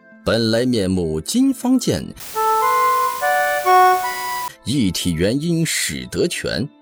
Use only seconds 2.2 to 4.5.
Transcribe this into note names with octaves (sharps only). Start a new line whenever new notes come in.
A4
B4 C6
D5 F#5
F#4 C#6
B5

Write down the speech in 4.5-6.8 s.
一体元婴始得全。